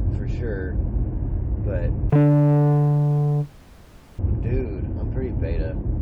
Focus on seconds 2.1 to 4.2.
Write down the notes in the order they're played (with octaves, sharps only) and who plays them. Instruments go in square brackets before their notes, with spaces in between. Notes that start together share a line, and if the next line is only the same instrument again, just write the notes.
[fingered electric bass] D3 D4